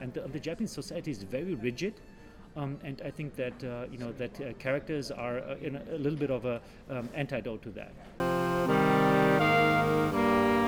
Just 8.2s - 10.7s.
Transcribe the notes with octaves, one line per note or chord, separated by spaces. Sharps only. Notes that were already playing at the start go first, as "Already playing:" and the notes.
Already playing: C3 F3 C4
C3 D#3 G3
G#2 D#3 A#3 F5
G2 G3 A#3